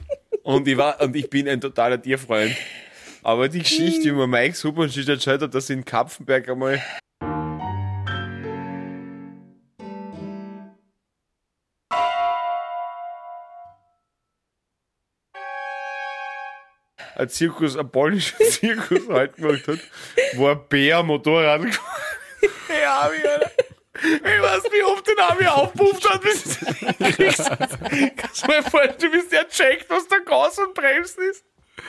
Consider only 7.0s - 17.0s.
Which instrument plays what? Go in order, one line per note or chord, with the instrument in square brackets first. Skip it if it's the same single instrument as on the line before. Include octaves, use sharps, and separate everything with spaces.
[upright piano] D#2 D#3
[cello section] G2 [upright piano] F#5 A#5
[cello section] C#3 F#3 A#3 [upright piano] E6 G6 G7
[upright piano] A4
[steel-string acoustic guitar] G3 A3 B4
G3 A3 D#4 E4
[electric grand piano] D#5 F5 F#5 B5 C#6 E6
[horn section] C#5 G5 G#5